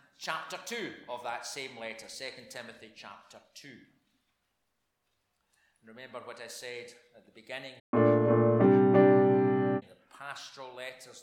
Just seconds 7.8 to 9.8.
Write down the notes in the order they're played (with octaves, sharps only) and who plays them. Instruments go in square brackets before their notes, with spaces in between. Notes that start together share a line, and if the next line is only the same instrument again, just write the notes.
[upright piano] A#2 A3 D4
A#2 A3 D4
C3 G3 D4
C3 G3 D4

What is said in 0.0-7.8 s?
chapter 2 of that same letter, 2 Timothy chapter 2. Remember what I said at the beginning